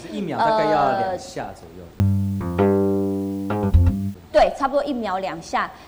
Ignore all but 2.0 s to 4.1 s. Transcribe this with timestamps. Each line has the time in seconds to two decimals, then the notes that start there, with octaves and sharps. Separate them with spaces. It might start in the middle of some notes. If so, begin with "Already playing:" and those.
Already playing: G2
2.40 F2
2.58 G2
3.50 G#2
3.62 G2
3.74 F2
3.86 G2